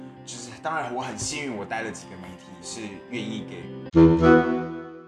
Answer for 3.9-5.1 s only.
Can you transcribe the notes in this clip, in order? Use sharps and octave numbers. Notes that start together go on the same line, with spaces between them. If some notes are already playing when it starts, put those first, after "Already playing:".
E2
E3 B3 F#4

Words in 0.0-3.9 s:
就是当然我很幸运，我带了几个媒体是愿意给。